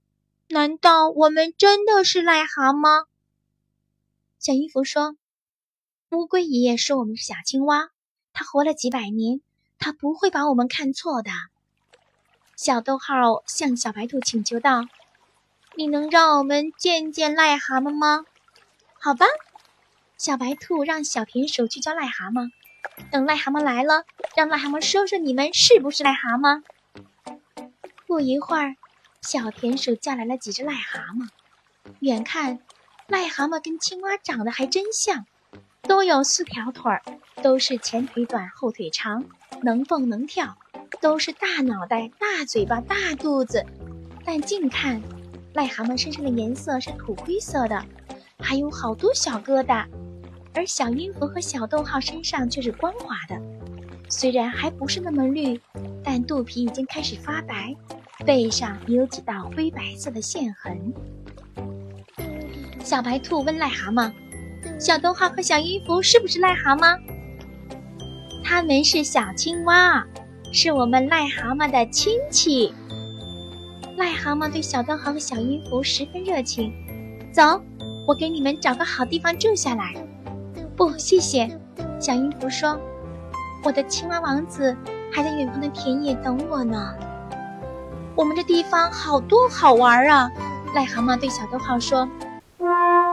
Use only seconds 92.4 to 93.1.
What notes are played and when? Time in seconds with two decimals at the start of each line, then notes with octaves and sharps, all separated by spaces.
92.62 F4